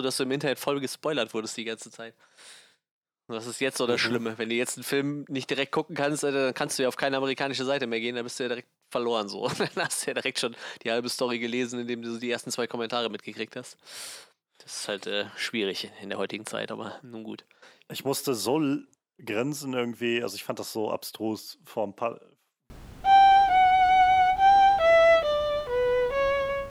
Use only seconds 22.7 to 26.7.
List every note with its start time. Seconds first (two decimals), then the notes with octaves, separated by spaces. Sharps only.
23.06 G5
23.51 F#5
24.38 G5
24.81 E5
25.25 D5
25.69 B4
26.13 C#5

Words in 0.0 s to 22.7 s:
dass du im Internet voll gespoilert wurdest die ganze Zeit. Das ist jetzt so das mhm. Schlimme. Wenn du jetzt einen Film nicht direkt gucken kannst, äh, dann kannst du ja auf keine amerikanische Seite mehr gehen, dann bist du ja direkt verloren so. Dann hast du ja direkt schon die halbe Story gelesen, indem du die ersten zwei Kommentare mitgekriegt hast. Das ist halt äh, schwierig in der heutigen Zeit, aber nun gut. Ich musste so grinsen irgendwie, also ich fand das so abstrus vor ein paar,